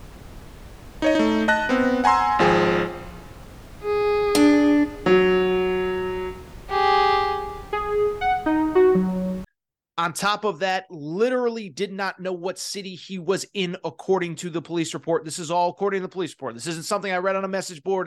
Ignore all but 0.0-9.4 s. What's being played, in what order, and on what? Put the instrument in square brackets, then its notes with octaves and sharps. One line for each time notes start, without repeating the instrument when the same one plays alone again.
[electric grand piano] D#4 C#5 D#5
A3 D#4
D#5 A5 F#6 A#6
B3 C4
F#5 G#5 A#5 C6 E6
G#1 F3 G#4 G5
[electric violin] G#4
[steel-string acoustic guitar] D4
[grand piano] F#3
[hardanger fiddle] G4 G#4
[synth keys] G#4
F#5
D#4
F#4
F#3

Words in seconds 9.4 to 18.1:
On top of that, literally did not know what city he was in according to the police report. This is all according to the police report. This isn't something I read on a message board.